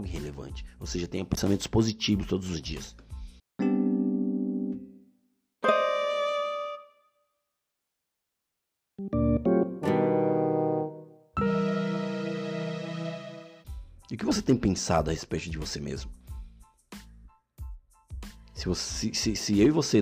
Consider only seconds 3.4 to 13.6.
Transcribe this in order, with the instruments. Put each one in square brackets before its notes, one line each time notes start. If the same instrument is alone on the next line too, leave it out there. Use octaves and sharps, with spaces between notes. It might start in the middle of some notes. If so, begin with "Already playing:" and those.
[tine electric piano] G3 B3 C4 D4 G4
[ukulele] C5 D#5 [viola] D5 [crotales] D#6
[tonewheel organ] G3
D2 A#2 A#3 D4 D5
F#3 A3 C4 F4 G4 C#5
[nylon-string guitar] B2 G3 D4 [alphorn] D#3
[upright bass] C#3 G3 [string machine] E3 D#5 E5 [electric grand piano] A#4 E6